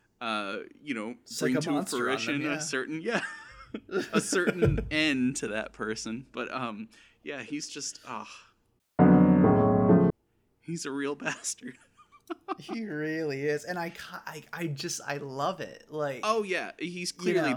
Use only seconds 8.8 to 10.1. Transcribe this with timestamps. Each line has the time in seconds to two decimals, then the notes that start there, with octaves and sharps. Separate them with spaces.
8.99 F2 D3 F#3 B3
9.43 B1 A2 G#3 C#4
9.89 C#3 F3 A3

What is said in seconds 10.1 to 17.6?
he's a real bastard. he really is, and I, I, I just I love it. Like, oh yeah, he's clearly know.